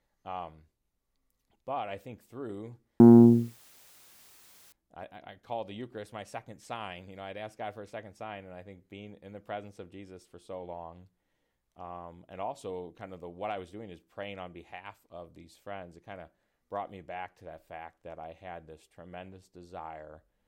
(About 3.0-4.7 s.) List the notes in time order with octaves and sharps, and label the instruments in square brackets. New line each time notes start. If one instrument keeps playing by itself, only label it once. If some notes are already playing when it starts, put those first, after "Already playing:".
Already playing: [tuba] A#2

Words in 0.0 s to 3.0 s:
Um, but I think through